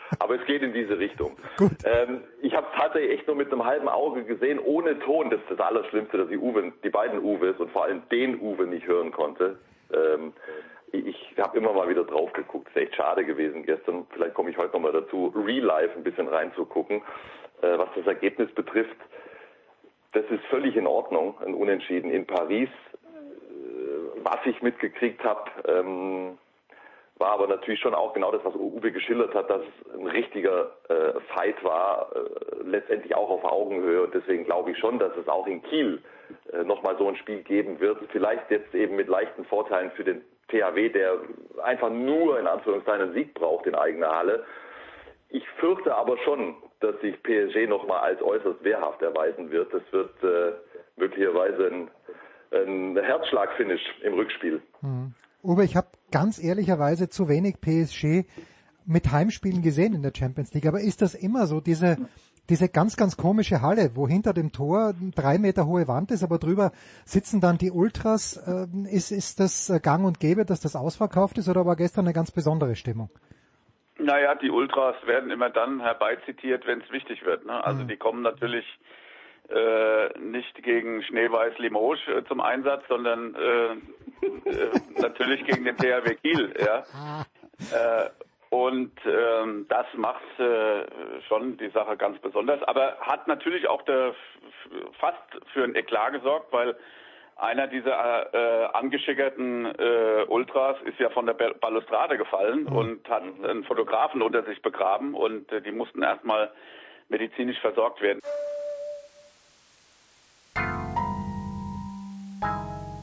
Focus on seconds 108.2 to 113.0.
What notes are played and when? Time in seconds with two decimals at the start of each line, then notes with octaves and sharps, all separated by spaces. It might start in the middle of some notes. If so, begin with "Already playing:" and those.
108.25 D5
110.56 F#1 E2 G#2 A3 B3 F4 C7
110.96 G3 A#5 B5
112.42 F#1 D#3 G#3 E4 G#5 A#5